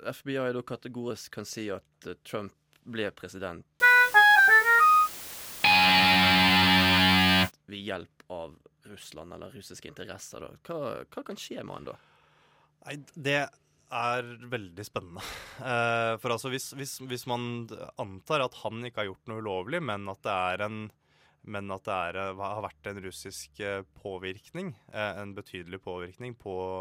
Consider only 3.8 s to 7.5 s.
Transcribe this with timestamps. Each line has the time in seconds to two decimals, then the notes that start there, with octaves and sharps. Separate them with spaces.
3.82 B4
4.15 G#5
4.37 G5
4.49 A4
4.64 A#4
4.80 D#6
5.65 F#2 G#5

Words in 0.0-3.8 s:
FBI da kategorisk kan si at Trump ble president